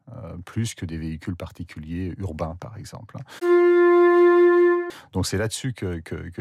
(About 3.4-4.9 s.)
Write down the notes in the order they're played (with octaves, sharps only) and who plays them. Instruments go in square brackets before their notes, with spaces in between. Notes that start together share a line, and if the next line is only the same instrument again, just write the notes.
[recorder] F4